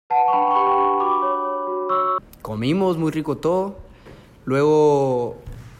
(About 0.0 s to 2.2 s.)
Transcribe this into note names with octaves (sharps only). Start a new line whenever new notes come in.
B4 F#5 A5
C#6
D4 G5 B5
C#6
G4 G5 B5
D4
F#4 B5 D6
C#5
C#5
F#4
C#5 C#6 E6